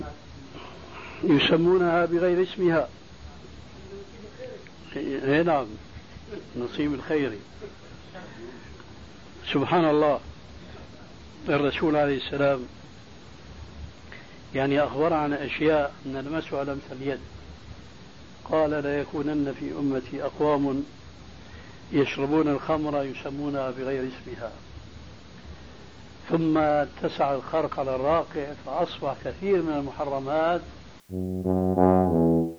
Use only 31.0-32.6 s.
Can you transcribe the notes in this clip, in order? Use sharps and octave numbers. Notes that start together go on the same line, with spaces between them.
F#2
F#2
F#2
E2